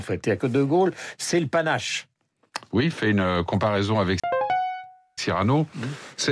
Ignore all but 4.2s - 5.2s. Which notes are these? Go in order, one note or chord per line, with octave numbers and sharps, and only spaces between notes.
F5
C5
G#5
F#5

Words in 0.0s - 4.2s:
fait, et que de Gaulle, c'est le panache. Oui, il fait une comparaison avec